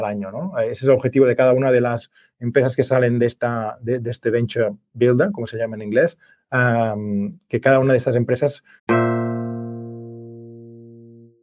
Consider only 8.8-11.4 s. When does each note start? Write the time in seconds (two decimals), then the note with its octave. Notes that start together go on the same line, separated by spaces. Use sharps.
8.89 A#2 C5 E5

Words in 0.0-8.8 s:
al año. ¿no? Ese es el objetivo de cada una de las empresas que salen de, esta, de, este venture builder, como se llama en inglés, que cada una de estas empresas